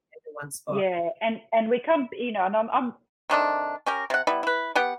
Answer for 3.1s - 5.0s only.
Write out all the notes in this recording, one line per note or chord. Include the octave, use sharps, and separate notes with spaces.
C3 D#3 D4 A4
C#4 G4 A#4
C3 F#5
G3 B3 E4
E4 B4
B3 G4 F#5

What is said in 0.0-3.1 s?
one spot yeah and and we come you know and I'm, I'm